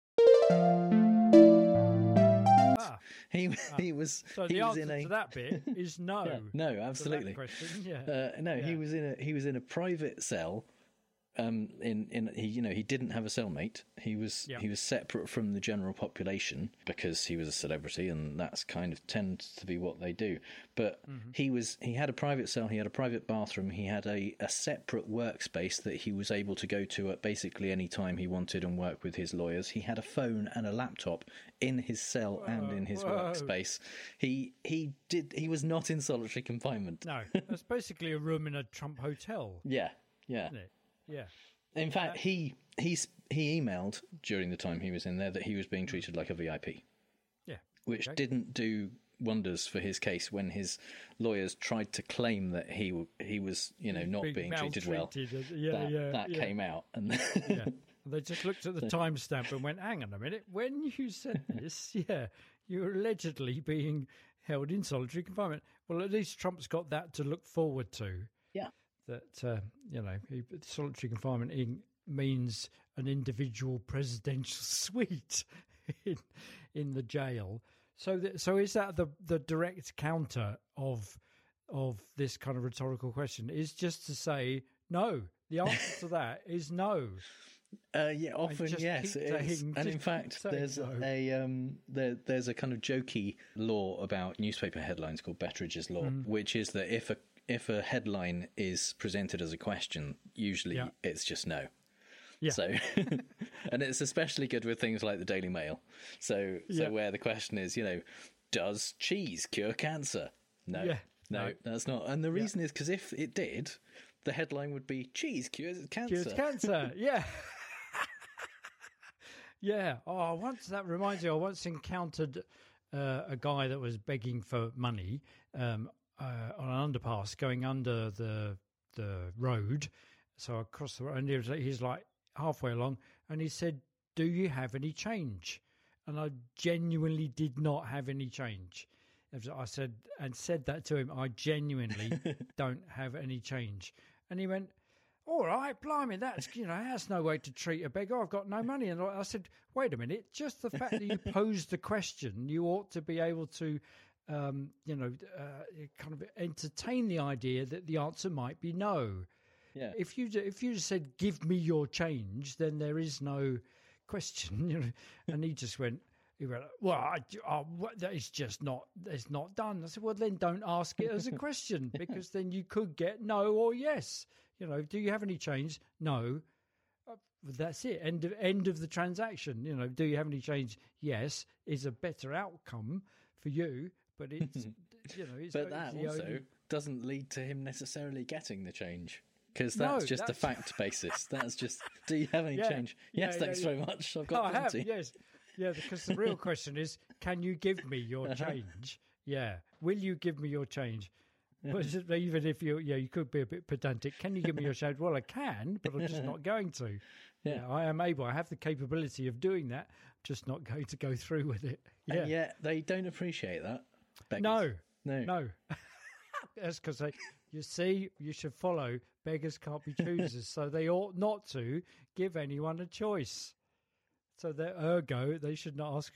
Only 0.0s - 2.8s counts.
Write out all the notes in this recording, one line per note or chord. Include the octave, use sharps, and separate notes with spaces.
A#4
C5
D5
E5
F3 F5
A3
E4 D5
A2
G3 E5
G5
C4 F5